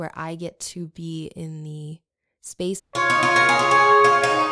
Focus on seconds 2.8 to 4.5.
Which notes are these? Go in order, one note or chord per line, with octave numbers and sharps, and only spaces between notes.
F4 C#5
D#4
F4
A#4
G#4
F4
G#4
F4
D#4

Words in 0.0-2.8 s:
where I get to be in the space